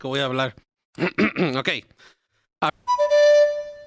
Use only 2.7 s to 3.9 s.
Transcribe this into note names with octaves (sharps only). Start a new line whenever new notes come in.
B5
D5
D5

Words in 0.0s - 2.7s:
que voy a hablar. ok. A